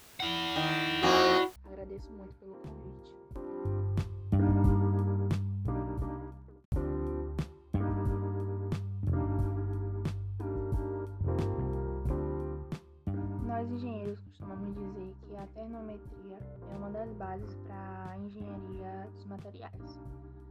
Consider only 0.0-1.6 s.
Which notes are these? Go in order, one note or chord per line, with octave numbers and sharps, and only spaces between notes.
E4 F#5
D#3
F2 A#3 F#4